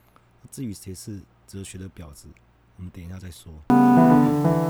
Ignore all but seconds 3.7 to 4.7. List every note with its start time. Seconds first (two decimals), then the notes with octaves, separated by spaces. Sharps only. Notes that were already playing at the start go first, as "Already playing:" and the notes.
Already playing: C#3 G3 A3 B3
3.97 E3
4.10 D3
4.26 D3
4.44 E3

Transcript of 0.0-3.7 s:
至于谁是哲学的婊子，我们等一下再说。